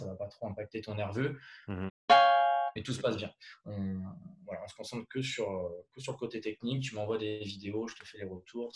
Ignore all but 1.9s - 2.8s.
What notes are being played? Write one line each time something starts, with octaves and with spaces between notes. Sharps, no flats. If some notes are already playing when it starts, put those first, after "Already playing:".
C#5 F5 G5 G#5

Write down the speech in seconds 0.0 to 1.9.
ne va pas trop impacter ton nerveux mhm.